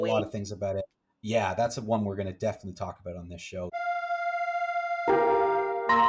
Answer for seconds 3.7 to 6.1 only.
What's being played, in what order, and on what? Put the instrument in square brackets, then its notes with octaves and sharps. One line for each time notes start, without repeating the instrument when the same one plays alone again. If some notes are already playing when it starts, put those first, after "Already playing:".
[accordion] F5
[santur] G4 A#4
[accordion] A#3 E6 [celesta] A#5 C6 A#6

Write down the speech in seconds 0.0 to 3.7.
lot of things about it. Yeah, that's a one we're going to definitely talk about on this show.